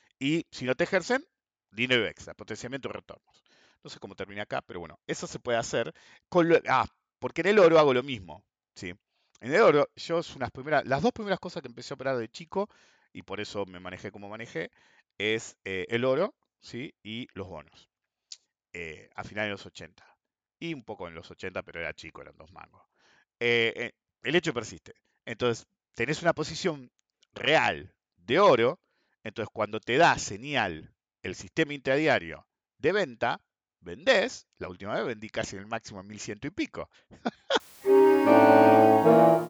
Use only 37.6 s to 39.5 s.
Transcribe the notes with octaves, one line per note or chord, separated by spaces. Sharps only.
C#4 D#4 G4
A2 C4 D4 E4
A#2 E3 A#4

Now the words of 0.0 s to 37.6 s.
Y si no te ejercen, dinero extra, potenciamiento de retornos. No sé cómo termina acá, pero bueno, eso se puede hacer con lo, ah, porque en el oro hago lo mismo. ¿sí? En el oro, yo unas primeras, las dos primeras cosas que empecé a operar de chico, y por eso me manejé como manejé, es eh, el oro ¿sí? y los bonos. Eh, a finales de los 80. Y un poco en los 80, pero era chico, eran dos mangos. Eh, el hecho persiste. Entonces, tenés una posición real de oro, entonces cuando te da señal el sistema intradiario de venta, vendés, la última vez vendí casi en el máximo en 1100 y pico.